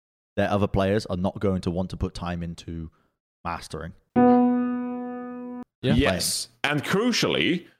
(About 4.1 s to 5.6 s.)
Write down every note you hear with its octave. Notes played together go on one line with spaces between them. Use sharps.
B3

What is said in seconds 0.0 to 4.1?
their other players are not going to want to put time into mastering.